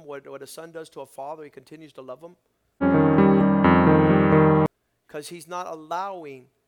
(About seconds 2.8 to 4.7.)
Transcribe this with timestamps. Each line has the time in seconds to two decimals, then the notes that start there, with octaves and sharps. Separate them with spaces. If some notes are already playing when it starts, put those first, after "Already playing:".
Already playing: F2 G3 C#4
2.94 D#3
3.18 G3
3.41 G3
3.64 F2
3.87 D#3
4.10 G3
4.32 D#3